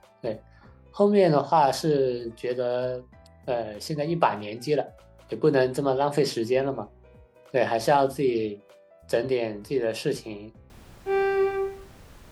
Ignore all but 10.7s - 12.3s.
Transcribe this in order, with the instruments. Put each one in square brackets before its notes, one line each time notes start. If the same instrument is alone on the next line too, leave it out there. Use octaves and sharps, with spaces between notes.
[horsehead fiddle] G4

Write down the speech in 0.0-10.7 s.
对，后面的话是觉得，呃，现在一把年纪了，也不能这么浪费时间了嘛。对，还是要自己整点自己的事情，